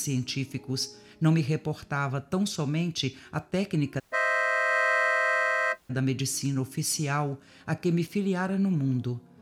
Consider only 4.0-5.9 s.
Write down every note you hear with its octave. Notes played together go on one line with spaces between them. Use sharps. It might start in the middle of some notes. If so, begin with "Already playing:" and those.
C5 D#5 E5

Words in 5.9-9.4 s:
da medicina oficial a que me filiara no mundo,